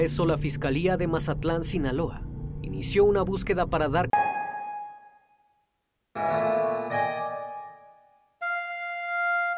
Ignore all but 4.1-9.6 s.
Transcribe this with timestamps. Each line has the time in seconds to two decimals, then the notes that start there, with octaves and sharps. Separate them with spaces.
4.13 G#5
6.16 C#2 G#2 E3
6.29 A#2 A3 B3
6.90 D5 D#5 G5 G#5
8.42 F5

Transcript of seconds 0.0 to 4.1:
eso, la Fiscalía de Mazatlán, Sinaloa, inició una búsqueda para dar